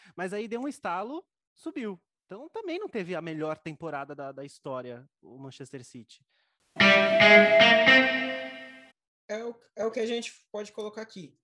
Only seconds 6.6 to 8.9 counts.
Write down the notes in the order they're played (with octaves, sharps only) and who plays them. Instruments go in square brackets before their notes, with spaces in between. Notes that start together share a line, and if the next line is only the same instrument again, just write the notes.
[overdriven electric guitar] G3 [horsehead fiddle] E5
[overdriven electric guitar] G#3
A#3
C4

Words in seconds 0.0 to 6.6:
Mas aí deu um estalo, subiu. Então também não teve a melhor temporada da, da história, o Manchester City.